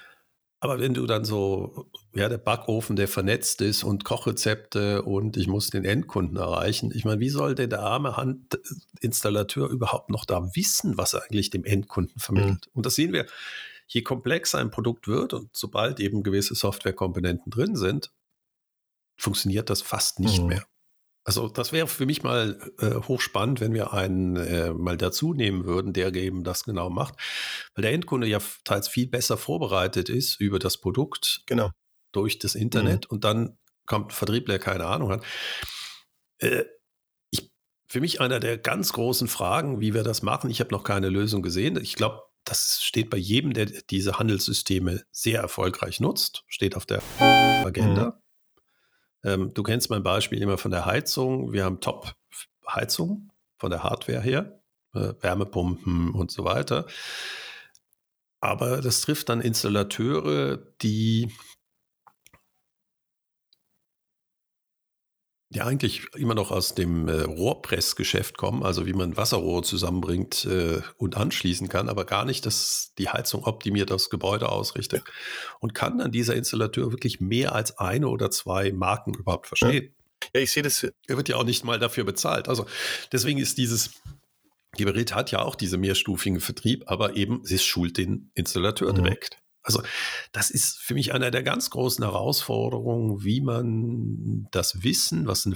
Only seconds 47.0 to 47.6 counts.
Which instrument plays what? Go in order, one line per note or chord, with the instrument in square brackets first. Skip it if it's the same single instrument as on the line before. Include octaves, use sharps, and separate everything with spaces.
[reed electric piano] B2 A#3 C#4 E4 G#4 [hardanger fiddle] G5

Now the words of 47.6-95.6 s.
Agenda. Mhm. Ähm, du kennst mein Beispiel immer von der Heizung. Wir haben Top-Heizung von der Hardware her, äh, Wärmepumpen und so weiter. Aber das trifft dann Installateure, die die eigentlich immer noch aus dem äh, Rohrpressgeschäft kommen, also wie man Wasserrohre zusammenbringt äh, und anschließen kann, aber gar nicht, dass die Heizung optimiert aufs Gebäude ausrichtet. Und kann dann dieser Installateur wirklich mehr als eine oder zwei Marken überhaupt verstehen? Ja, ich sehe das. Er wird ja auch nicht mal dafür bezahlt. Also deswegen ist dieses Geberit hat ja auch diese mehrstufigen Vertrieb, aber eben, es schult den Installateur mhm. direkt. Also das ist für mich einer der ganz großen Herausforderungen, wie man das Wissen, was eine